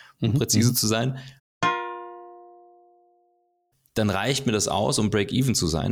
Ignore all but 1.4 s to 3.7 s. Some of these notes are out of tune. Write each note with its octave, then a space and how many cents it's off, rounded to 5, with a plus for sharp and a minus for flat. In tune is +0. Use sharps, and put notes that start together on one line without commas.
F4 +20 A#4 +40